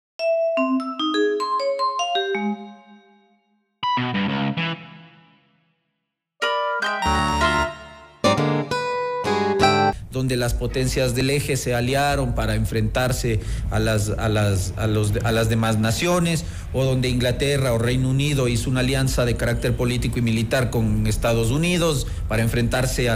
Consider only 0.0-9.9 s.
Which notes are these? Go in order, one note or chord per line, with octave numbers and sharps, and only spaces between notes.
E5
C4
E6
D#4
G#4
C6
C#5
C6
F5
G4
G#3
B5
B2
G2
C#2
E3
A#4 D5 B5
G#3 E5 G5 G6
D2 F#3 A#5
F4 E5 C6 E6
G#2 F#3 C4 D#4 D5
D3 G#3 A#3
B4
G2 G#3 F#4 G#4
G#2 D3 E5 G5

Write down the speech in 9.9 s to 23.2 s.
donde las potencias del eje se aliaron para enfrentarse a las, a las, a los, a las demás naciones, o donde Inglaterra o Reino Unido hizo una alianza de carácter político y militar con Estados Unidos para enfrentarse a